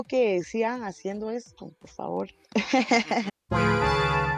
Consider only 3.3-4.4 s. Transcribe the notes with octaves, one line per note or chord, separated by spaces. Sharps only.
D2 A2 F3 F4 G#4 B4 D7
C#2 D#3 C#4 F5 A5